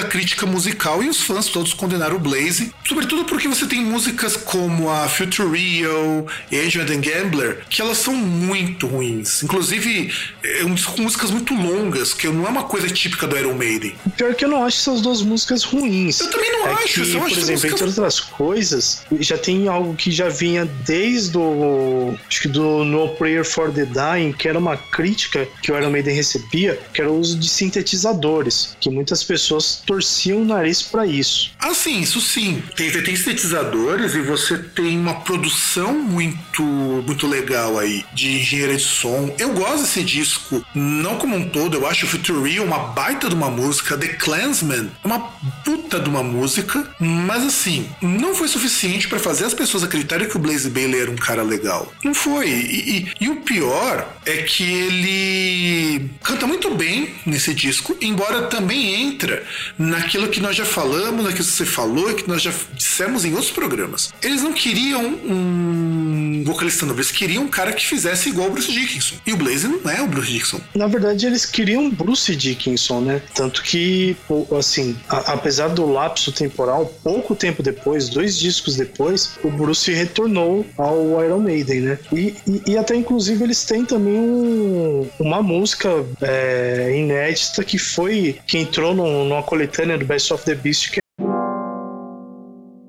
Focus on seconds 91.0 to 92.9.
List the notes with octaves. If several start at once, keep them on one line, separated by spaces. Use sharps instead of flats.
F#3 G3 B3 F4 G4 G#4